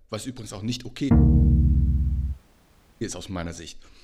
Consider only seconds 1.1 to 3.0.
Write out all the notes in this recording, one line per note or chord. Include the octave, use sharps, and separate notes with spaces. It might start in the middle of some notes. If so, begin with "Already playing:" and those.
E1 C2 D#3 A#3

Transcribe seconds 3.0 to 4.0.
ist aus meiner Sicht.